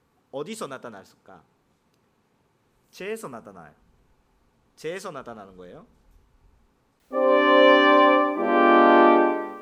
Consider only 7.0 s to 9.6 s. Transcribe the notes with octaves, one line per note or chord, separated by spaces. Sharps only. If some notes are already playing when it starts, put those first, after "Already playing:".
C4 D4 G4 C5 D5
G#3 B3 D4 F4 G4 A4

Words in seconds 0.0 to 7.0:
어디서 나타날까? 죄에서 나타나요. 죄에서 나타나는 거예요.